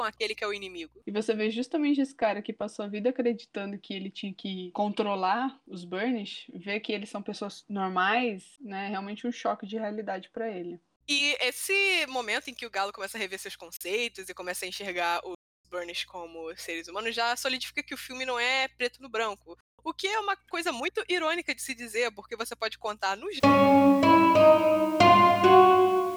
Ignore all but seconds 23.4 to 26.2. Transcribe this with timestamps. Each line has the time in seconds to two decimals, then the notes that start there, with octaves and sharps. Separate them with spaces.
23.43 C#4
24.03 E4
24.35 D#4
25.00 F4
25.44 F#4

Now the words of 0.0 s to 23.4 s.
aquele que é o inimigo. E você vê justamente esse cara que passou a vida acreditando que ele tinha que controlar os Burnish, ver que eles são pessoas normais, né? É realmente um choque de realidade pra ele. E esse momento em que o Galo começa a rever seus conceitos e começa a enxergar os Burnish como seres humanos já solidifica que o filme não é preto no branco. O que é uma coisa muito irônica de se dizer, porque você pode contar nos